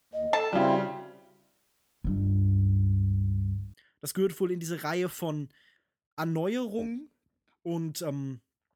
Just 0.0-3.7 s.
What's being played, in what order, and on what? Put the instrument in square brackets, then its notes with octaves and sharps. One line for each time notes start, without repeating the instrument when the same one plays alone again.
[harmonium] D#2 [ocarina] D#5
[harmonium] A4 [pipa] A5
[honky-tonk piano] C#3 G3 [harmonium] C4 E4 [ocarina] F#4
[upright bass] C#2 G2